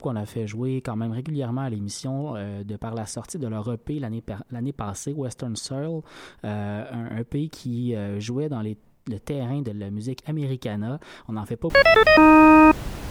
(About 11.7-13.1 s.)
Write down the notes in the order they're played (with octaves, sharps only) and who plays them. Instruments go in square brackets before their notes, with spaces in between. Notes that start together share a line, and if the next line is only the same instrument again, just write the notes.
[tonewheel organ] C#5
E5
A4
D#5
D#4